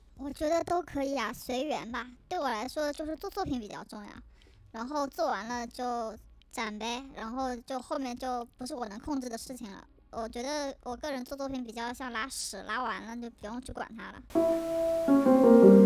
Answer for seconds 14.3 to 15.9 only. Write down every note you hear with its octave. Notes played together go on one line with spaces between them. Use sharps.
E4
C#4
C4
A#3
G3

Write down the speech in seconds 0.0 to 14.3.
我觉得都可以啊，随缘吧。对我来说，就是做作品比较重要，然后做完了就展呗，然后就后面就不是我能控制的事情了。我觉得我个人做作品比较像拉屎，拉完了就不用去管它了。